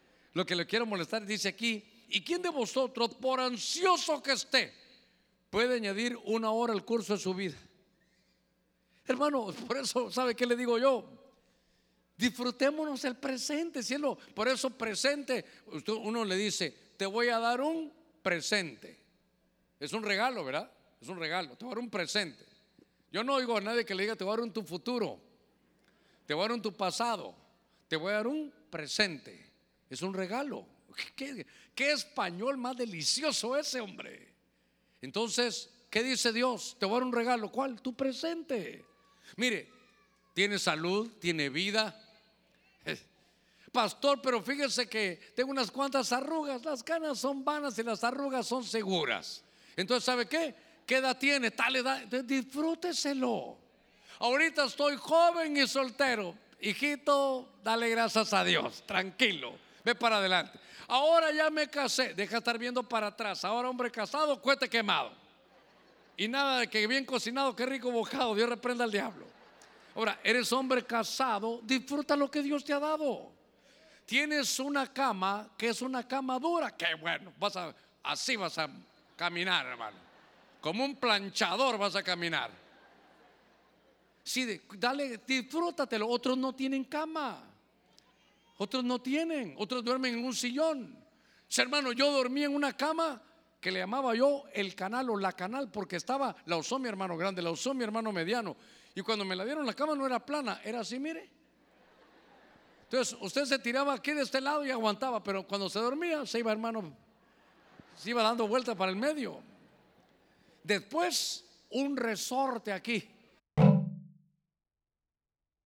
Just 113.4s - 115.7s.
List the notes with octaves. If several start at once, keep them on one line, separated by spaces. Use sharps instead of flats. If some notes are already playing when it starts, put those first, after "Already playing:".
D3 E3 F3 G3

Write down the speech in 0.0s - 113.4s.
Lo que le quiero molestar dice aquí, ¿y quién de vosotros, por ansioso que esté, puede añadir una hora al curso de su vida. Hermano, por eso, ¿sabe qué le digo yo? Disfrutémonos el presente, cielo. Por eso presente, uno le dice, te voy a dar un presente. Es un regalo, ¿verdad? Es un regalo, te voy a dar un presente. Yo no oigo a nadie que le diga, te voy a dar un tu futuro, te voy a dar un tu pasado, te voy a dar un presente. Es un regalo. ¿Qué, qué español más delicioso ese, hombre? Entonces, ¿qué dice Dios? Te voy a dar un regalo. ¿Cuál? Tu presente. Mire, tiene salud, tiene vida. Pastor, pero fíjese que tengo unas cuantas arrugas. Las canas son vanas y las arrugas son seguras. Entonces, ¿sabe qué? ¿Qué edad tiene? Tal edad. Disfrúteselo. Ahorita estoy joven y soltero. Hijito, dale gracias a Dios. Tranquilo. Ve para adelante. Ahora ya me casé. Deja de estar viendo para atrás. Ahora hombre casado, cuete quemado. Y nada de que bien cocinado, qué rico bocado. Dios reprenda al diablo. Ahora, eres hombre casado, disfruta lo que Dios te ha dado. Tienes una cama que es una cama dura. Qué bueno. Vas a, así vas a caminar, hermano. Como un planchador vas a caminar. Sí, dale, disfrútatelo. Otros no tienen cama. Otros no tienen. Otros duermen en un sillón. hermano, yo dormí en una cama que le llamaba yo el canal o la canal porque estaba, la usó mi hermano grande, la usó mi hermano mediano. Y cuando me la dieron, la cama no era plana, era así, mire. Entonces, usted se tiraba aquí de este lado y aguantaba, pero cuando se dormía, se iba, hermano, se iba dando vuelta para el medio. Después, un resorte aquí,